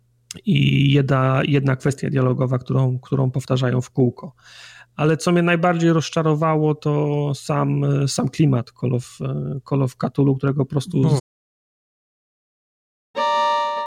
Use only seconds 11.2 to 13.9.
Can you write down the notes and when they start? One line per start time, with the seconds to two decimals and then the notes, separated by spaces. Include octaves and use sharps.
13.16 D5 A#5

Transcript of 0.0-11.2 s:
i jedna, jedna kwestia dialogowa, którą, którą powtarzają w kółko. Ale co mnie najbardziej rozczarowało, to sam, sam klimat Call of, Call of Cthulhu, którego po prostu mhm.